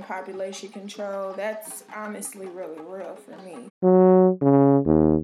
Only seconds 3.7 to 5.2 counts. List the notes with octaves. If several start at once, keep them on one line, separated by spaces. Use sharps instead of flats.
F#3
C#3
D#2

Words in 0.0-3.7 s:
population control, that's honestly really real for me.